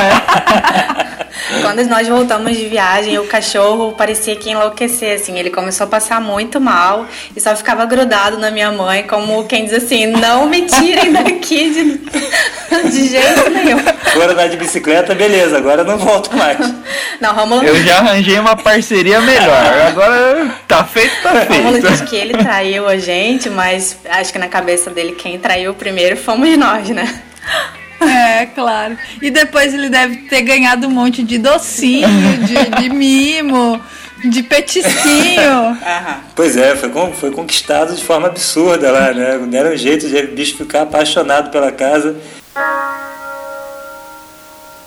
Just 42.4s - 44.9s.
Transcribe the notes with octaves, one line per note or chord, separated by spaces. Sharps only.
C#4 D#4